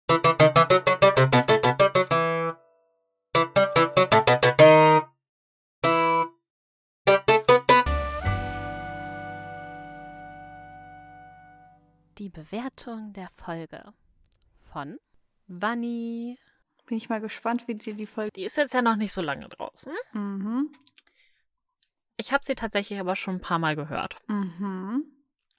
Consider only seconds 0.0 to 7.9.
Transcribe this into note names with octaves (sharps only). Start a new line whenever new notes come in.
E3
E3
D#3
E3
F#3
F#3
G3
C3 C4
B2 B3
A2 A3
B2 B3
G3
F#3
E3
E3
G3
E3
F#3
A2 A3
B2 B3
B2 B3
D#3 D#4
E3 E4
G3 G4
A3 A4
B3 B4
B3 B4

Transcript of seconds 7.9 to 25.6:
Die Bewertung der Folge von Vanni. Bin ich mal gespannt, wie dir die Folge. Die ist jetzt ja noch nicht so lange draußen. Mhm. Ich habe sie tatsächlich aber schon ein paar Mal gehört, Mhm.